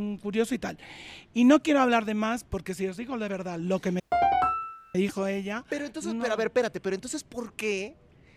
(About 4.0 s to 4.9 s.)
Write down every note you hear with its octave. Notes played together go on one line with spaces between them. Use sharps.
F5
G5
F#5
E6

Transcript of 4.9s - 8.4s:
dijo ella, Pero entonces, No. pero a ver, espérate, pero entonces, ¿por qué?